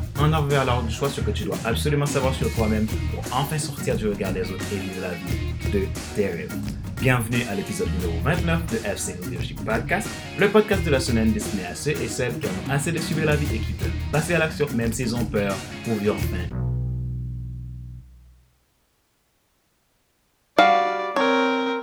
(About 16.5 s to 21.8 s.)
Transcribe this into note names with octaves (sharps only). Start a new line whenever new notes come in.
B1 E3
G3 F#4 D5 F5
C4 A#4 C#5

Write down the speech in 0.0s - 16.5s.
en ordre vers l'ordre du choix ce que tu dois absolument savoir sur toi-même pour enfin sortir du regard des autres et vivre la vie de tes rêves. Bienvenue à l'épisode numéro 29 de FC Leadership Podcast, le podcast de la semaine destiné à ceux et celles qui ont assez de subir la vie et qui peuvent passer à l'action même s'ils ont peur pour vivre enfin